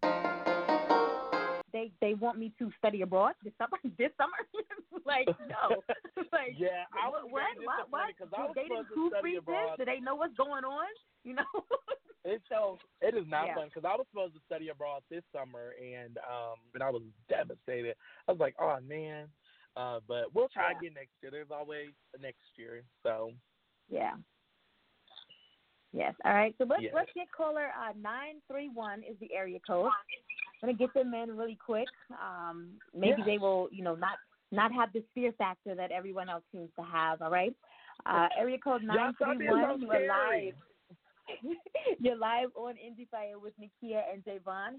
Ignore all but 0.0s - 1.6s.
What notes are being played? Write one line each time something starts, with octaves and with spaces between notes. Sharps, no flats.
F3 D#4
F4
F3 F4
D#4 F#4
C4 F#4 A#4
F3 G#4 C5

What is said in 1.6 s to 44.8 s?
They they want me to study abroad this summer. This summer, like no, like yeah, I was what what what? I was they didn't to study proofread abroad. this? Do they know what's going on? You know? It's so it is not Yeah. fun because I was supposed to study abroad this summer and um and I was devastated. I was like, oh man. Uh, but we'll try Yeah. again next year. There's always next year. So Yeah. Yes. All right. So let's Yes. let's get caller uh nine three one is the area code. I'm gonna get them in really quick. Um maybe they will, you know, not not have the fear factor that everyone else seems to have, all right? Uh area code nine three one, you are live. You're live on Indie Fire with Nakia and Javon.